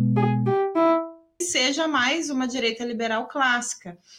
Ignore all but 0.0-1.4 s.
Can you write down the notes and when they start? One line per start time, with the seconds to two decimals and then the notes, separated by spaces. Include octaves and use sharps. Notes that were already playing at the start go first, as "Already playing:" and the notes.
Already playing: B2 G#3 B3
0.16 G#4
0.46 G4
0.75 E4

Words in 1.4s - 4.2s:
seja mais uma direita liberal clássica